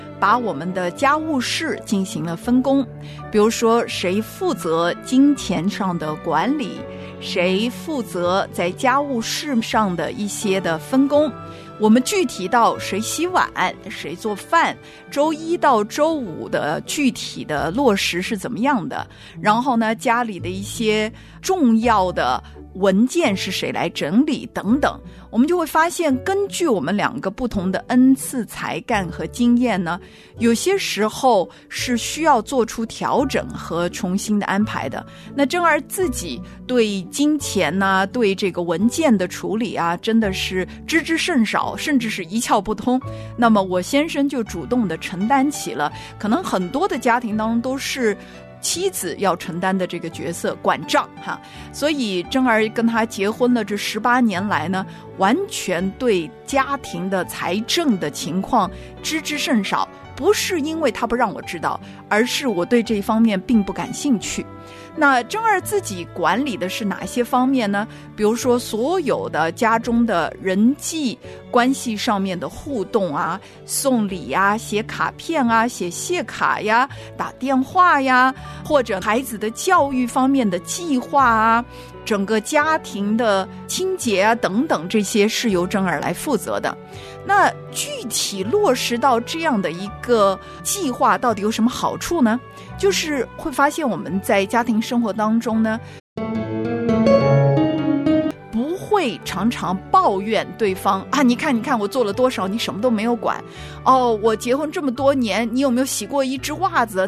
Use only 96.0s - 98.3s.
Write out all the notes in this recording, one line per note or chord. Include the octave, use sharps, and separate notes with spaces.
A3
A2
A#3
A3
C#5
C#3
D#4
C#4
D#4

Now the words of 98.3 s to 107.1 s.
不会常常抱怨对方啊，你看，你看我做了多少，你什么都没有管。哦，我结婚这么多年，你有没有洗过一只袜子？